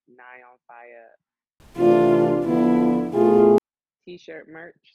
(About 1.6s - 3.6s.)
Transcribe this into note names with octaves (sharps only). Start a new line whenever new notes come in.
C3 E3 A3 D4 F4
D3 F3 B3 E4
B2 A3 E4 F4 G#4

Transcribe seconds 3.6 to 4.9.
t-shirt merch.